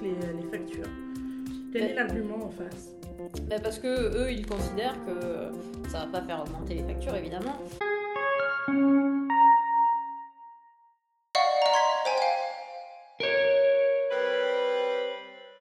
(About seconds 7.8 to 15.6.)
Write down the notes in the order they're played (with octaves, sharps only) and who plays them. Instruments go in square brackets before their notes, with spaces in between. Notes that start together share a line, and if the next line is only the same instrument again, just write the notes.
[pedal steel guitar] G#4
C#5
F6
C#4
[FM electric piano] A#5
[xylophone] D5 D#5 F5 F#5 C#6
D#5 A#5
C6 G#6 B6
C5 G5 G#5
F5 G5
[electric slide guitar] A#4 C#5
[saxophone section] G3 C4 B4